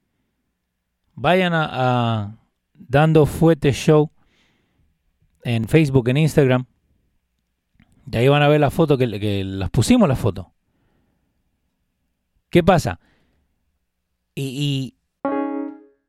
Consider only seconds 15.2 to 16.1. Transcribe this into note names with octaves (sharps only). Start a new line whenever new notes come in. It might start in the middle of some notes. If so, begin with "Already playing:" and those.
C#4 D#4 G#4